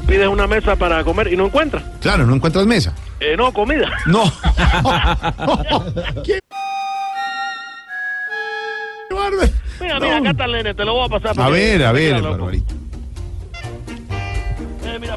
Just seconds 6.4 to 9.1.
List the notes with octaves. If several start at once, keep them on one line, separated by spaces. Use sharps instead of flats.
G5 D#6
F6 A#6
F#5 G#6
A4 G#5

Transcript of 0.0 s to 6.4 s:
pides una mesa para comer y no encuentras. Claro, no encuentras mesa. Eh, no, comida. No. Qué